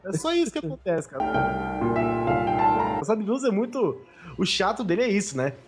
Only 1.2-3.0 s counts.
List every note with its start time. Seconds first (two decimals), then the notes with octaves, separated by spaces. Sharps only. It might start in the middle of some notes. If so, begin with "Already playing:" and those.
Already playing: C2 A3 G5 F6
1.34 C2 G5
1.81 A#2
1.96 E5
2.27 C2 F5
2.47 G5
2.59 A5
2.74 A3
2.79 A#5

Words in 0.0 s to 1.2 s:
É só isso que acontece, cara.